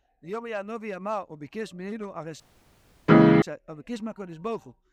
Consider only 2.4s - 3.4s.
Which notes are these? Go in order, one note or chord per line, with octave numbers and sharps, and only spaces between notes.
D#2 C#3 E3 G#3